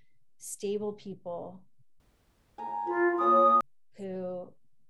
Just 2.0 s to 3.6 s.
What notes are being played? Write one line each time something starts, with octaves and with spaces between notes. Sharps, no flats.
G#5 A#5
F4 B4
A#3 C#4 D6 D#6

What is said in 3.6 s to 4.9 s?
who